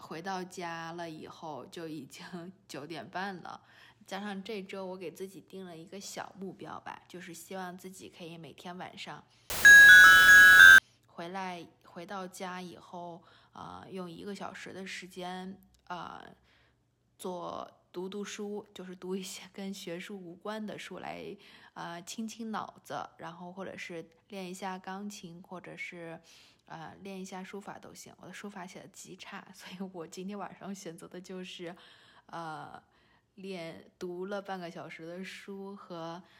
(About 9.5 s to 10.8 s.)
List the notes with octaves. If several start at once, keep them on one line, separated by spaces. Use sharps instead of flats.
G#6
F#6
E6
G#6
G6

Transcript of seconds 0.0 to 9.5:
回到家了以后就已经 九点半了，加上这周我给自己定了一个小目标吧，就是希望自己可以每天晚上